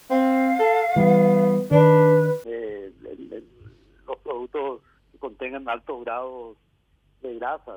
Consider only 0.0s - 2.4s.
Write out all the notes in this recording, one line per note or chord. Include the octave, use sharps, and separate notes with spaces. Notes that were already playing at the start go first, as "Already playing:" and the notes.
C4 F5
A4
E3 G3 B3
D#3 D4 B4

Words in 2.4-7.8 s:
eh, los productos que contengan altos grados de grasa,